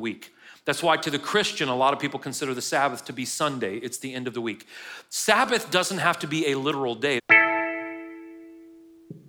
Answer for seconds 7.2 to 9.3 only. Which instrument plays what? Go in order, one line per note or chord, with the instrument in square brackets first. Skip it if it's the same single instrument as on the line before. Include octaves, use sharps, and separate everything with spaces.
[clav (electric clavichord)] E4 A4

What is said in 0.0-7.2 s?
week. That's why to the Christian, a lot of people consider the Sabbath to be Sunday. It's the end of the week. Sabbath doesn't have to be a literal day.